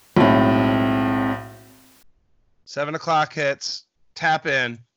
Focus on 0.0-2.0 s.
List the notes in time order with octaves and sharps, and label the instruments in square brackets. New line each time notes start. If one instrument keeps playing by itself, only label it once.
[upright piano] B1 A2 [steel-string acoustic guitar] G#3 C4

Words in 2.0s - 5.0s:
Seven o'clock hits, tap in,